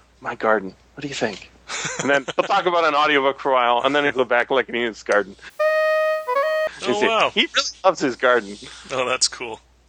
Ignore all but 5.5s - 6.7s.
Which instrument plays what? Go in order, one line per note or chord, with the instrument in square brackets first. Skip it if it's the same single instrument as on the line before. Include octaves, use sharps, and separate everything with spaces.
[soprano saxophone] D#5
B4
C#5
D#5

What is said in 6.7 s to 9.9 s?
Oh, see, wow. He really loves his garden. Oh, that's cool.